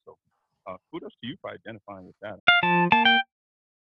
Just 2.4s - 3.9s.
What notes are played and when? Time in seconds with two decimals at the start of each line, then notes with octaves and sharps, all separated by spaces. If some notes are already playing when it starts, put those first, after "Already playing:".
2.48 F5
2.63 F3 A5
2.92 A#3 A5
3.05 G5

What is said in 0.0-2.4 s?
So uh, kudos to you for identifying with that.